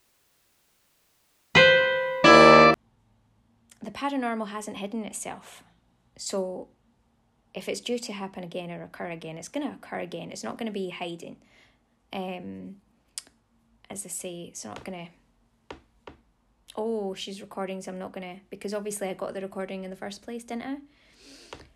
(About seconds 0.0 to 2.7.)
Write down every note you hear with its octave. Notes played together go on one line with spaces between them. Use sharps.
B4 C5
D#2 E4 D5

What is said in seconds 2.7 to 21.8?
the paranormal hasn't hidden itself. So if it's due to happen again or occur again, it's going to occur again. It's not going to be hiding. Um, as I say, it's not going to. Oh, she's recording, so I'm not going to. Because obviously I got the recording in the first place, didn't I?